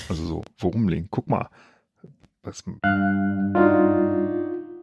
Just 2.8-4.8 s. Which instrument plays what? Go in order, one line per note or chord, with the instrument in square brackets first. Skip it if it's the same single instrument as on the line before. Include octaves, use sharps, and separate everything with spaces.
[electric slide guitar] G2 [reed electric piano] F5 F#6
[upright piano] D4 D#4 F#4 [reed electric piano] F4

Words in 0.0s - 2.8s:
Also so Wurmling. Guck mal, was,